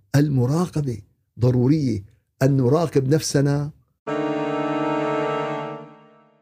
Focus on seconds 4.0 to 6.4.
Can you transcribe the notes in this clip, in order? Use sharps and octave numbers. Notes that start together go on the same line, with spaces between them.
D3 D#3 A3 A#3 D4 D#4